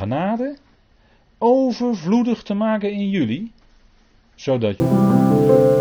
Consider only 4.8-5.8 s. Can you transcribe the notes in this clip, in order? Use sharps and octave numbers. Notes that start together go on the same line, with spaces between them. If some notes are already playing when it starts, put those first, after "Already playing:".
Already playing: C3 E3
G3
C3
D3
C4